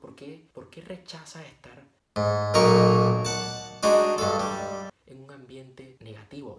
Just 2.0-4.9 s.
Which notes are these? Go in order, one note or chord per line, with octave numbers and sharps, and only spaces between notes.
G#2
B1 A#2 A#3 D#4 A#4 C#6
F#5 A5
G#3 D4 D#4 F#4
G2 A4
G3